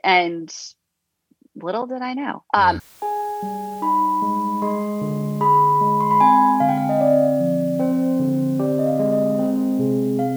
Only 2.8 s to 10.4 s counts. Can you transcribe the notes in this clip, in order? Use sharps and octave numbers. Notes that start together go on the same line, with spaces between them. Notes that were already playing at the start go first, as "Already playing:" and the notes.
G#4 G#5
G3
D#4 B5
G#3
G#3 C6
D3
G#4 B5
G#3
C6
B5
C4 G#5
D3 F5
G5
F5
D#5
C4 D5
F3
C4 C5
D3
G4 D5
D#5
F5
G#3
D#5
C4 C5
C3 G#4
C4 F5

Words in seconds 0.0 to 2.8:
And little did I know. Um.